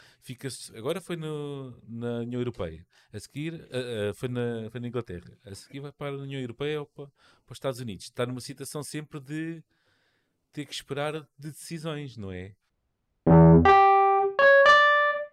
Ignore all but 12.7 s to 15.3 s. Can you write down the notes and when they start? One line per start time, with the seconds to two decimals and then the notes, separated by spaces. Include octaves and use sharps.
13.27 E2
13.65 G4
14.39 C#5
14.66 D5